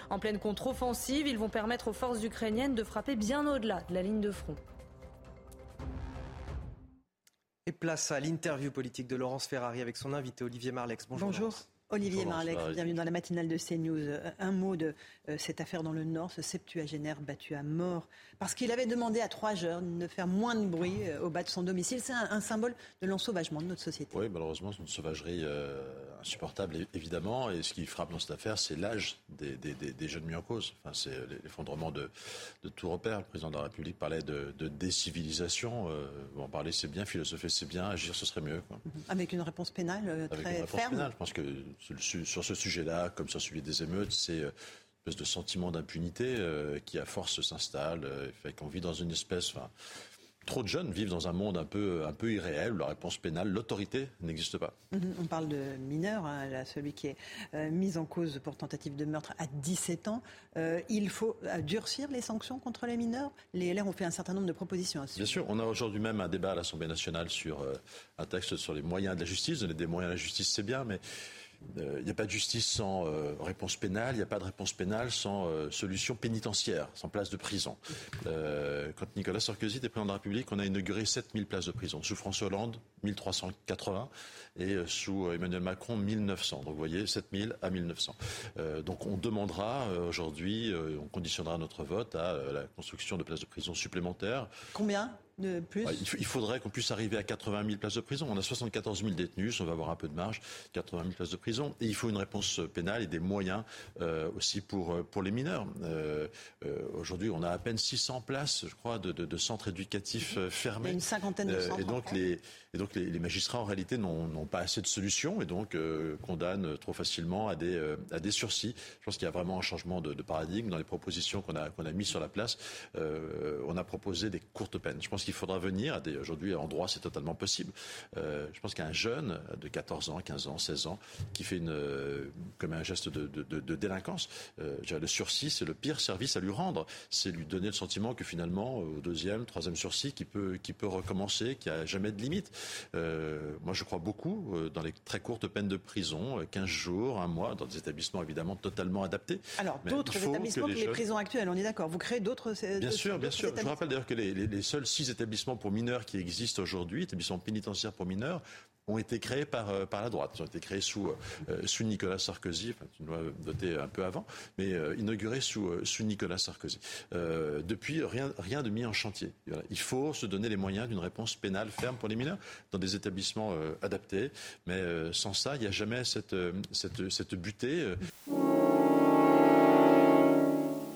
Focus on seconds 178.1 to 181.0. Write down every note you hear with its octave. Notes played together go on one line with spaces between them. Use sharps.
D#3 F#3 A3 C#4 D4 E4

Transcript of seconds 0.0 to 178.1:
En pleine contre-offensive, ils vont permettre aux forces ukrainiennes de frapper bien au-delà de la ligne de front. Et place à l'interview politique de Laurence Ferrari avec son invité Olivier Marlex. Bonjour. Bonjour. Olivier Marlec, bienvenue dans la matinale de CNews. Euh, un mot de euh, cette affaire dans le Nord, ce septuagénaire battu à mort parce qu'il avait demandé à trois jeunes de faire moins de bruit euh, au bas de son domicile. C'est un, symbole de l'ensauvagement de notre société. Oui, malheureusement, c'est une sauvagerie insupportable, évidemment. Et ce qui frappe dans cette affaire, c'est l'âge des, jeunes mis en cause. Enfin, c'est l'effondrement de, de, tout repère. Le président de la République parlait de, décivilisation. en parler, c'est bien. Philosopher, c'est bien. Agir, ce serait mieux. Avec une réponse pénale très ferme. Je pense que sur ce sujet-là, comme sur celui des émeutes, c'est euh, une espèce de sentiment d'impunité euh, qui à force s'installe, euh, fait qu'on vit dans une espèce, enfin, trop de jeunes vivent dans un monde un peu, un peu irréel la réponse pénale, l'autorité n'existe pas. Mhm, on parle de mineurs, hein, celui qui est mis en cause pour tentative de meurtre à 17 ans. il faut durcir les sanctions contre les mineurs? Les LR ont fait un certain nombre de propositions. Bien sûr, on a aujourd'hui même un débat à l'Assemblée nationale sur un texte sur les moyens de la justice. Donner des moyens à la justice, c'est bien, mais il euh, n'y a pas de justice sans euh, réponse pénale, il n'y a pas de réponse pénale sans euh, solution pénitentiaire, sans place de prison. quand Nicolas Sarkozy était président de la République, on a inauguré 7000 places de prison. Sous François Hollande, 1380 et sous Emmanuel Macron, 1900. Donc vous voyez, 7000 à 1900. donc on demandera aujourd'hui, on conditionnera notre vote à la construction de places de prison supplémentaires. Combien? De plus Il faudrait qu'on puisse arriver à 80 000 places de prison. On a 74 000 détenus, on va avoir un peu de marge, 80 000 places de prison. Et il faut une réponse pénale et des moyens euh, aussi pour, euh, pour les mineurs. Euh, euh, Aujourd'hui, on a à peine 600 places, je crois, de, de, de centres éducatifs euh, fermés. Il y a une cinquantaine de centres. et donc, les, et donc les, les, magistrats, en réalité, n'ont pas assez de solutions et donc condamnent trop facilement à des, à des sursis. Je pense qu'il y a vraiment un changement de, de paradigme dans les propositions qu'on a, qu'on a mis sur la place. on a proposé des courtes peines. Je pense il faudra venir. Aujourd'hui, en droit, c'est totalement possible. Euh, je pense qu'un jeune de 14 ans, 15 ans, 16 ans, qui fait une, euh, comme un geste de, de, de délinquance, euh, le sursis, c'est le pire service à lui rendre. C'est lui donner le sentiment que finalement, au deuxième, troisième sursis, qui peut, qui peut recommencer, qu'il n'y a jamais de limite. Moi, je crois beaucoup dans les très courtes peines de prison, 15 jours, un mois, dans des établissements évidemment totalement adaptés. Alors, d'autres établissements que les, prisons actuelles, on est d'accord. Vous créez d'autres. Bien sûr, bien sûr. Je rappelle d'ailleurs que les, les, les seuls six établissements pour mineurs qui existent aujourd'hui, établissements pénitentiaires pour mineurs, ont été créés par, euh, par la droite. Ils ont été créés sous, euh, sous Nicolas Sarkozy, enfin, tu dois noter un peu avant, mais euh, inaugurés sous, sous Nicolas Sarkozy. depuis, rien, rien de mis en chantier. Il faut se donner les moyens d'une réponse pénale ferme pour les mineurs dans des établissements adaptés, mais sans ça, il n'y a jamais cette, cette, cette butée